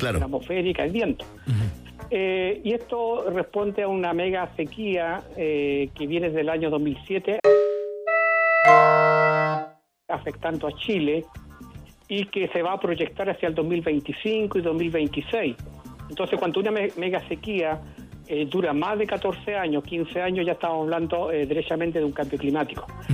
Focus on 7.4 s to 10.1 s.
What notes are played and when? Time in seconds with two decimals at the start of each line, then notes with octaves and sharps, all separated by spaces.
7.44 G#4 D5
8.07 E5
8.65 D#3 F5 C6